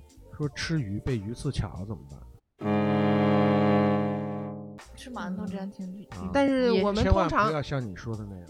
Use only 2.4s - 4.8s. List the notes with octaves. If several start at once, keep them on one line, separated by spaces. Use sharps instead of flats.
G#2 D3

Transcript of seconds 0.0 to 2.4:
说吃鱼被鱼刺卡了怎么办？